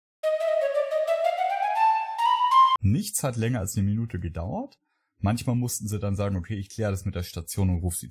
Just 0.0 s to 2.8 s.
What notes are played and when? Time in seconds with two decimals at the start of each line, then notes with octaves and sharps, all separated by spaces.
0.23 D#5
0.40 E5
0.48 D#5
0.61 C#5
0.74 D5
0.91 D#5
1.07 E5
1.24 F5
1.38 F#5
1.50 G5
1.62 G#5
1.75 A5
2.19 A#5
2.26 B5
2.51 C6